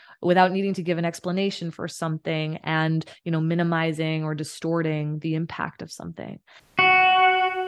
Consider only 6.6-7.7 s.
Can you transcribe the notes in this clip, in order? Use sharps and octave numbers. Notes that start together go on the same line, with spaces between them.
F#4